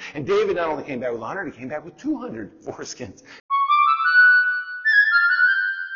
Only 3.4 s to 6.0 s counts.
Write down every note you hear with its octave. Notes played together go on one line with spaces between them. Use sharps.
C#6
D6
E6
F#6
A6
G#6
F6
F#6
G6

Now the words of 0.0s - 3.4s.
And David not only came back with 100, he came back with 200 foreskins.